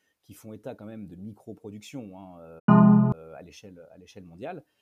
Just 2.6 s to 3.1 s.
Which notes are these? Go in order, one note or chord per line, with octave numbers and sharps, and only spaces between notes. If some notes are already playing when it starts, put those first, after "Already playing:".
C3 F3 G#3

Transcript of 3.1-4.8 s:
à l'échelle mondiale,